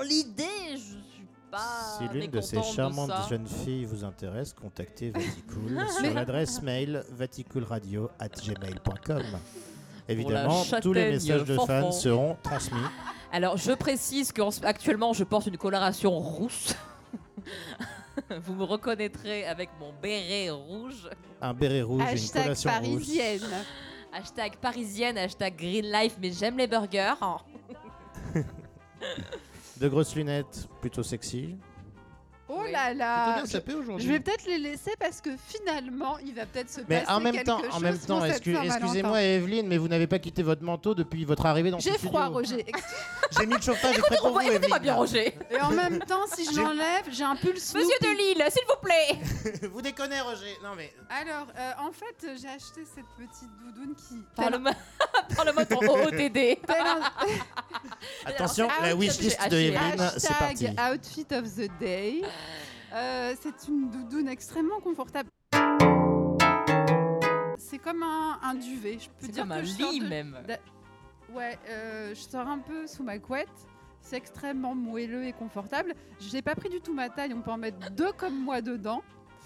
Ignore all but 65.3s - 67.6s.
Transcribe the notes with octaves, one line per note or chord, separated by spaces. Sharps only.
D4 E4 G#4 A#4 D5
F2 D3 F3 G3
D#4 E4 A4 E5 F5 G5
D#3 C#4 A5
E3
D#4 G#4 B4